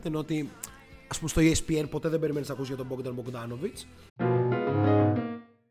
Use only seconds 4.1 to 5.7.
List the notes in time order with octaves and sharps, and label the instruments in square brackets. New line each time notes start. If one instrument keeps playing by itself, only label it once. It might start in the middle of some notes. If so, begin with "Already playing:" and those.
[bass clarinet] B2 [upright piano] F3 A#3 F4 B4
[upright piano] A#2
G#3 B3 F4
[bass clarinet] G#2 [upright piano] C#3
[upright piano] G#3 C#4 G#4 D#5
B2
A#3